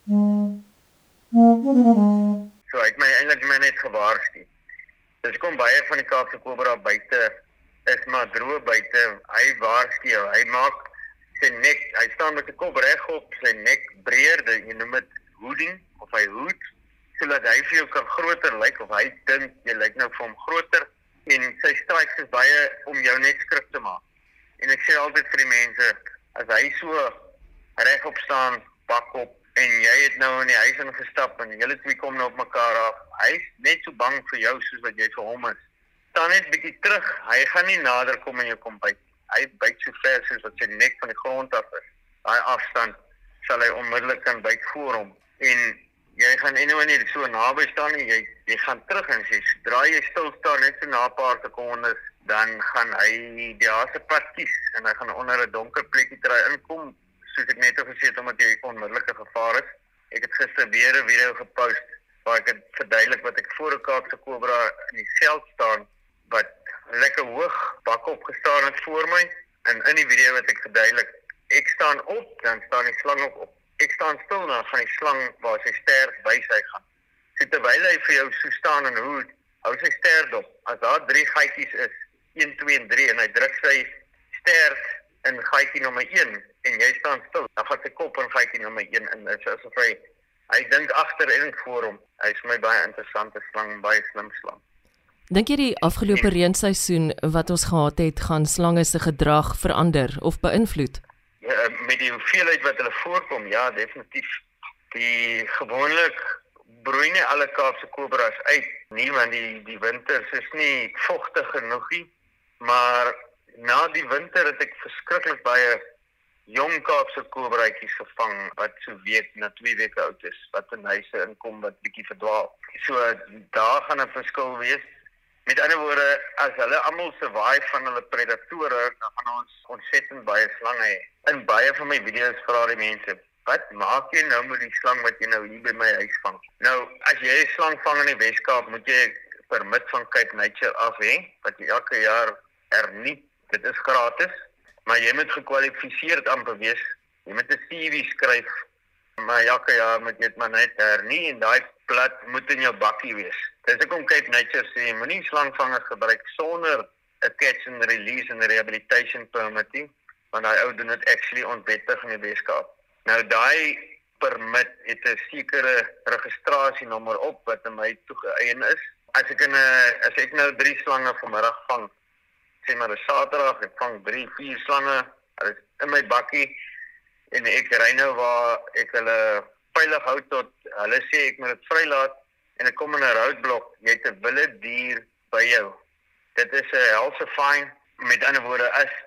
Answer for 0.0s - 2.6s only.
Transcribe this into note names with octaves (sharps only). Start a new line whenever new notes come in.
G#3
A#3
C#4
B3
A#3
G#3